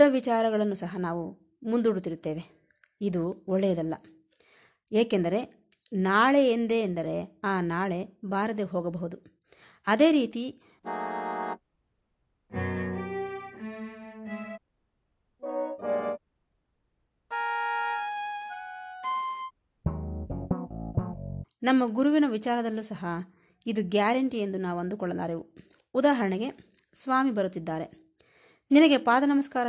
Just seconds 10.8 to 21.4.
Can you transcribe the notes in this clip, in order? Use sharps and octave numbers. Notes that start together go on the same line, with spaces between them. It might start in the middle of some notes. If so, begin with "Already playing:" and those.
F#3 A3 A#3 D#4 F#4 G#4
F#2 B2 F#3
G4
A3
G#3 E5
B3 D#4 C#5
B1 G2 G#3 A#3 D5
A#4 G#5
F#5
C6
D#2 D#3 F#3 G#3
F#1 F#2 F3
F3 B3 C#4
A1
A2 F3 G#3 A3
F#1